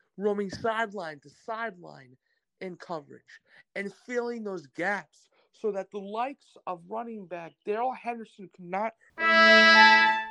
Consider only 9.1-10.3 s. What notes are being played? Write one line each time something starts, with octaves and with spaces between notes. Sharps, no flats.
A3 E4 E5
A5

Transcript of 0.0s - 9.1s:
roaming sideline to sideline in coverage and filling those gaps so that the likes of running back Darrell Henderson could not